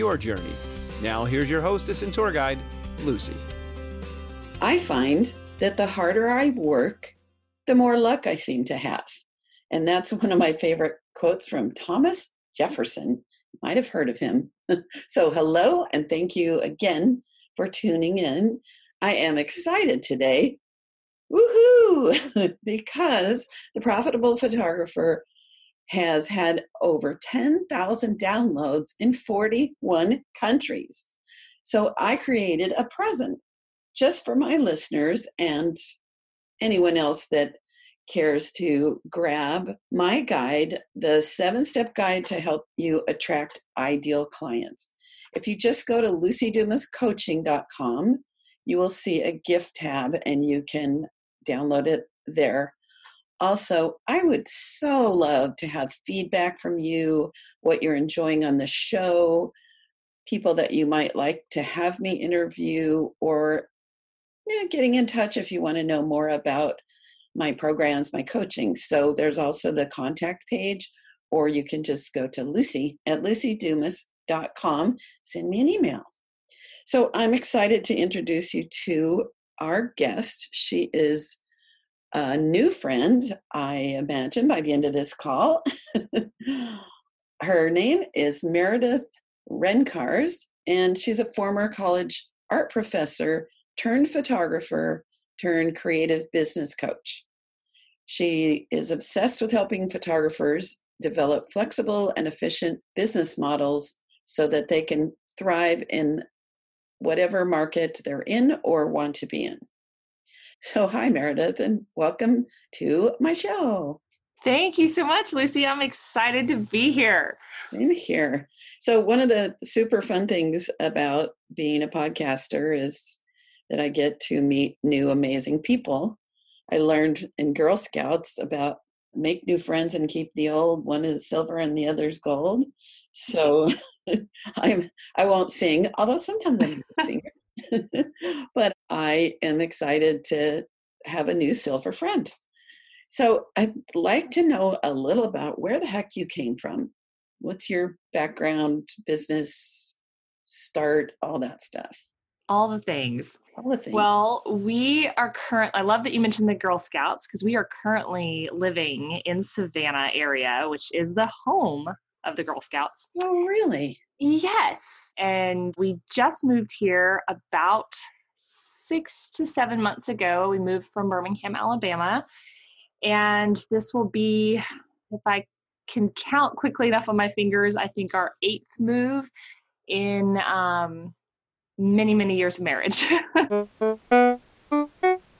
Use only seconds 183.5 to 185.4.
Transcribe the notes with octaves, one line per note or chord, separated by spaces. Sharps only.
G#3
A3
B3
D4
F#4